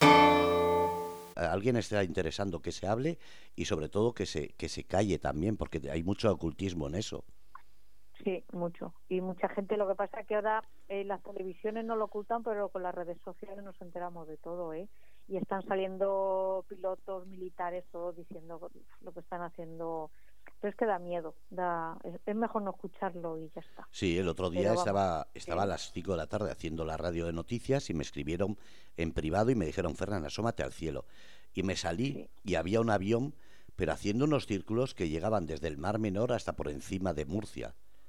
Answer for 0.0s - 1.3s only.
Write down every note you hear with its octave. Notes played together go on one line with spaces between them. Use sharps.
F2 D4 A4 A5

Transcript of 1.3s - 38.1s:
alguien está interesando que se hable y sobre todo que se, que se calle también, porque hay mucho ocultismo en eso. Sí, mucho. Y mucha gente, lo que pasa es que ahora eh, las televisiones no lo ocultan, pero con las redes sociales nos enteramos de todo, ¿eh? Y están saliendo pilotos militares todos diciendo lo que están haciendo. Pero es que da miedo da es mejor no escucharlo y ya está. Sí el otro día estaba estaba a las 5 de la tarde haciendo la radio de noticias y me escribieron en privado y me dijeron Fernán asómate al cielo y me salí y había un avión pero haciendo unos círculos que llegaban desde el Mar Menor hasta por encima de Murcia